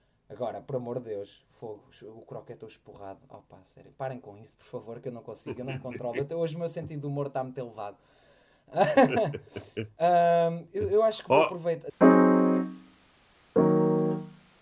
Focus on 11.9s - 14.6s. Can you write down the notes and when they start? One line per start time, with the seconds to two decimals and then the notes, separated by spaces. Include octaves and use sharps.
12.01 F#3 C4 D#4 G#4
13.56 D#3 F#3 A#3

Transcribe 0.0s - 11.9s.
Agora, por amor de Deus, fogo, o croquete esporrado. Opa, sério, parem com isso, por favor, que eu não consigo, eu não me controlo. Até hoje o meu sentido de humor está muito elevado. um, eu, eu, acho que vou oh, aproveitar.